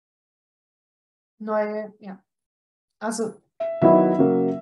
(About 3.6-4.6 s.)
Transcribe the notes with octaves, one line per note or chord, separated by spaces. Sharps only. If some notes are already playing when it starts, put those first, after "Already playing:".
Already playing: E5
D#3 F#3 B3 E4 E5
C#3 F#3 A#3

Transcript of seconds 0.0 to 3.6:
Neue, ja. Also